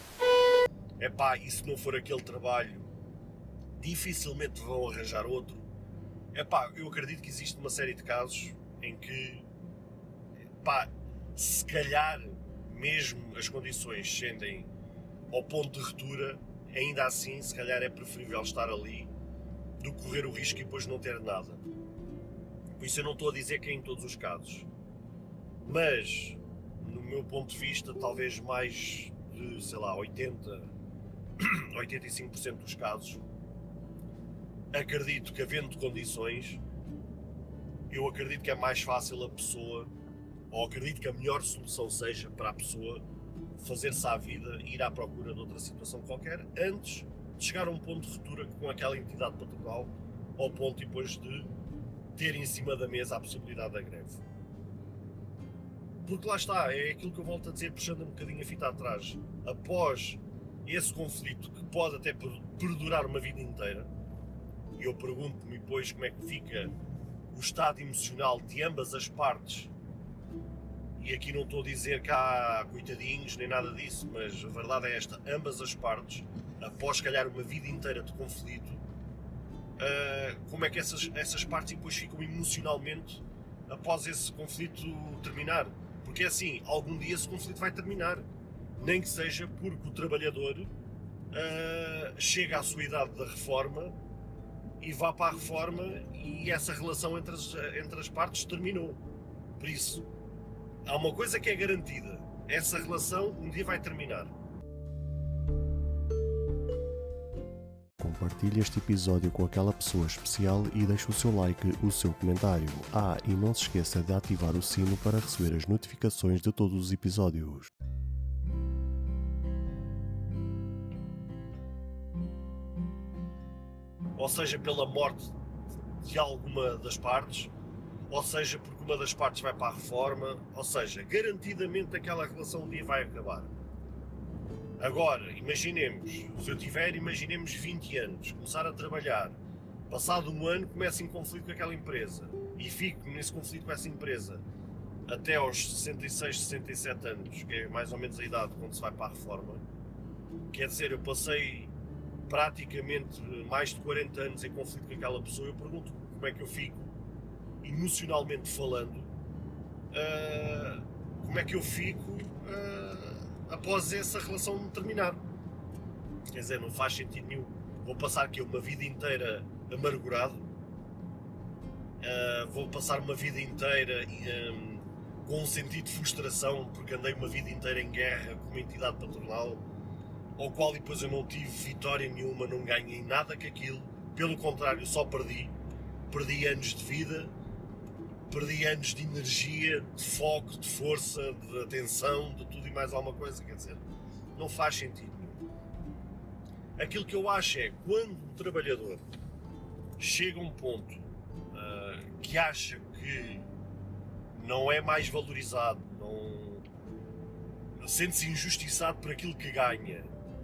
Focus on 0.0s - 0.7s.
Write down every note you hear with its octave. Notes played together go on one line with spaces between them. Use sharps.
B4